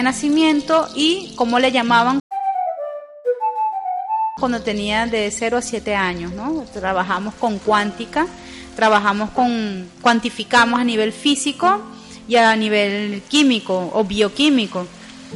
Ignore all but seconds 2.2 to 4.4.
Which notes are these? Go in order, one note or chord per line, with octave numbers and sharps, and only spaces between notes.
G5
G5
F#5
E5
D5
B4
A5
A5
G5
F#5
G5
A5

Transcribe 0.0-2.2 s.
nacimiento y cómo le llamaban